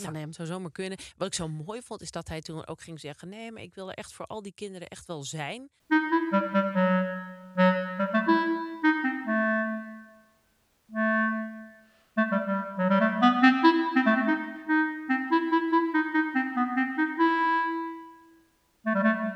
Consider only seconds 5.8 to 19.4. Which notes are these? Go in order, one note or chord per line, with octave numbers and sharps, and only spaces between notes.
D#4
E4
G3
G3
F#3
F#3
G3
A3
E4
D#4
C4
A3
A3
A3
G3
G3
F#3
G3
A3
B3
C4
E4
C4
A3
C4
D#4
D#4
C4
E4
E4
E4
D#4
D#4
C4
B3
C4
D#4
E4
A3
G3
A3